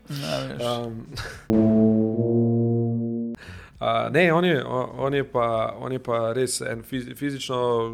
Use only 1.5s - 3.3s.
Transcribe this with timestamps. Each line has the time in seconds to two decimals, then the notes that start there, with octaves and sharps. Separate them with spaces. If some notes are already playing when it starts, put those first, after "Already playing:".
Already playing: A2
2.14 A#2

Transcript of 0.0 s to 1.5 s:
Ja. Um,